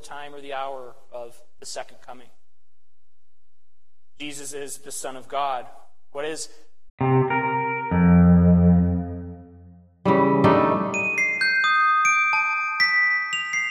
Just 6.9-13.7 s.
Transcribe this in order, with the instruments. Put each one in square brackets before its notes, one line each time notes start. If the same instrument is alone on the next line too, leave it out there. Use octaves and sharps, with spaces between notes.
[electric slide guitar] C3
A#4
F2
[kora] C#3 E3 G3
G3 A3 D4 D#4
[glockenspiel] D#7
C7
G6
D#6
D7
A5
B6
F7
C7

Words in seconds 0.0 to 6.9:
time or the hour of the second coming. Jesus is the Son of God. What is